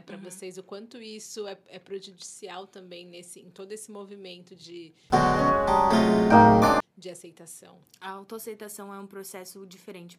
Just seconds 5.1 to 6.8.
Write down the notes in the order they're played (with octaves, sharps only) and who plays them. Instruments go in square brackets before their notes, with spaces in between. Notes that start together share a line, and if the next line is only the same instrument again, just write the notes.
[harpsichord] B2 D3 F#3 [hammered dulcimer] G#3 F#4 G5
[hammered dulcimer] G#3 C#4
[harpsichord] G3 [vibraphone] A5 A#5 D#6
[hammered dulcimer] C3 D#5 [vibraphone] F#3 G#4 [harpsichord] A3 F4
[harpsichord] A2 [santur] A#3 D#4 G5
[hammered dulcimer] G#3 D4 [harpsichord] C#4 D5 D6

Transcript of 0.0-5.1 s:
Para Uhum. vocês, o quanto isso é, é prejudicial também nesse, em todo esse movimento de,